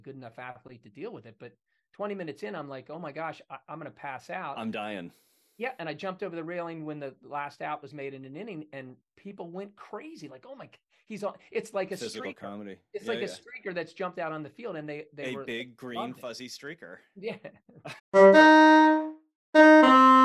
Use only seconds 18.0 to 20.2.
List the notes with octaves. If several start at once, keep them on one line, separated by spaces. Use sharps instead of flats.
G3
D#4
D#4
C4